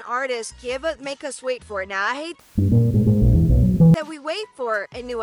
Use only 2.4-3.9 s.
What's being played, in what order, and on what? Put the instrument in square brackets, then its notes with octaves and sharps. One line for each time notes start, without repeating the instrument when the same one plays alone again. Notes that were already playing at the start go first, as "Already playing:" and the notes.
[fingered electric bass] G2
A#2
G#2
G#2
A#1
E2
B1
F#3
E3